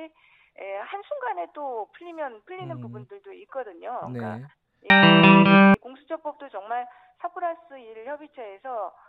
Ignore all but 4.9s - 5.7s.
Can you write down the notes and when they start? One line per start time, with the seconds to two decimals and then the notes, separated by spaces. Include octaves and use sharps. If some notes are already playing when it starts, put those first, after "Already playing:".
Already playing: G3 G5 A#5
5.03 E3
5.23 G3
5.46 G3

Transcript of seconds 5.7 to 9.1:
이 공수처법도 정말 4 플러스 1 협의체에서